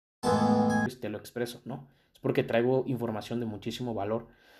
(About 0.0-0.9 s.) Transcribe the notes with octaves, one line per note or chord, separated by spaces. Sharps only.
A2 E3 G#3 B3 A5
G#5